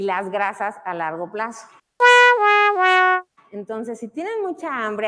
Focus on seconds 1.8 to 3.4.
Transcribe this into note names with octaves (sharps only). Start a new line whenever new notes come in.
B4
G#4
F#4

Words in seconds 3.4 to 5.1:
Entonces, si tienen mucha hambre,